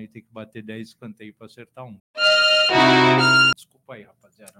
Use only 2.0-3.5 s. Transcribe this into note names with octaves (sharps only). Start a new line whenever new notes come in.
D#5 F6
C3 D#4 E4 F#4
F6